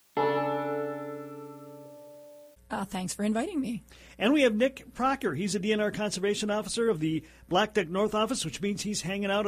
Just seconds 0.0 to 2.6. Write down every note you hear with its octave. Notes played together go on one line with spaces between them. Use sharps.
C#3 D4 A4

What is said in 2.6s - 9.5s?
Uh, thanks for inviting me. And we have Nick Prachar. He's a DNR conservation officer of the Blackduck North office, which means he's hanging out